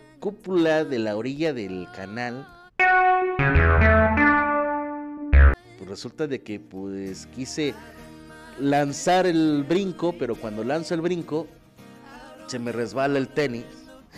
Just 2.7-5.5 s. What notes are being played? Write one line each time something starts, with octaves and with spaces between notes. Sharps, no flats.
F#4
C#3
E2
A3
D4
C#2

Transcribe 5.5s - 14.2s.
pues resulta de que pues quise lanzar el brinco, pero cuando lanzo el brinco se me resbala el tenis